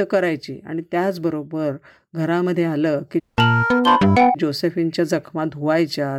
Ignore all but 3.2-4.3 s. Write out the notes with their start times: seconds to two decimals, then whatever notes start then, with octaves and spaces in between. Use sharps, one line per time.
3.38 A#2 A#4 A5 F7 F#7
3.70 B3
3.85 D4 F4 C5 B5 G7
4.01 G2 E4
4.17 B3 F#5 G5